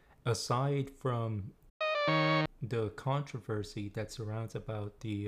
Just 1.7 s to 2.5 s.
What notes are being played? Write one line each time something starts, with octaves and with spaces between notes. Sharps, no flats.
D#5
D5
D#3 C#5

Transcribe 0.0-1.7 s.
Aside from